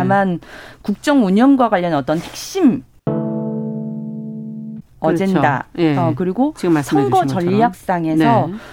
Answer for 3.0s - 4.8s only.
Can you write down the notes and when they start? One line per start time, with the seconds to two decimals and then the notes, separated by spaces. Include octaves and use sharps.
3.07 D3 E3 A3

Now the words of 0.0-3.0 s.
다만 국정 운영과 관련 어떤 핵심